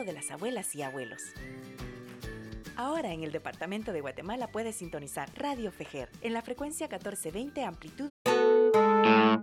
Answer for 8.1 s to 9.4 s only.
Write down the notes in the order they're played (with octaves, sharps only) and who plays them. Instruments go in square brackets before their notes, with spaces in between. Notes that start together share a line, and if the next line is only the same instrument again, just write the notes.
[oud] B3 F#4 A4
[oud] G#3 [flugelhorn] A4
[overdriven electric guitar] A2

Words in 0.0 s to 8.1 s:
de las abuelas y abuelos. Ahora en el departamento de Guatemala puedes sintonizar Radio Fejer en la frecuencia 1420 amplitud